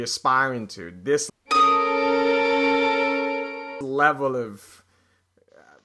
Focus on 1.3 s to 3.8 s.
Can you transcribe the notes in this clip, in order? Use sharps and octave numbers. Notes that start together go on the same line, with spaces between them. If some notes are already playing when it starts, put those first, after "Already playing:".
C#4 A4 A#4 D#6 D7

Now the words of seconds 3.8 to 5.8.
level of, uh,